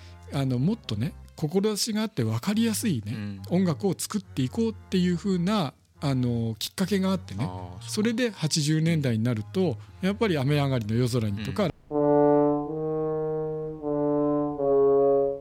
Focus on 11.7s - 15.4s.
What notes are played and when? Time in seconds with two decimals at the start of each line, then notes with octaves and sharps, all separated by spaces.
11.91 D3
12.67 D#3
13.81 D3
14.57 C#3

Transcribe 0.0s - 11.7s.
あのもっとね志があって分かりやすいね、うん。音楽を作っていこうっていう風なあのきっかけがあってね。それで80年代になるとやっぱり「雨上がりの夜空に」とか「うん。